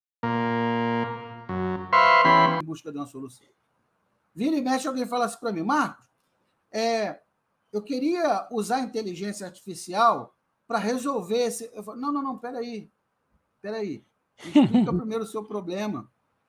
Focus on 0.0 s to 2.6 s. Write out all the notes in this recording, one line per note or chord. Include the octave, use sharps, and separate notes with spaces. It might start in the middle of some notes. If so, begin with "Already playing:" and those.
A#2 A#3
F#2
B4 C5 E5 F5 C6 C#6
E3 B3 C#4 G4 B5 C6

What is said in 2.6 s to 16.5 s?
busca de uma solução. Vira e mexe, alguém fala assim para mim, Marcos, é, eu queria usar inteligência artificial para resolver esse. Eu falo, não, não, não, peraí. Peraí. Explica primeiro o seu problema.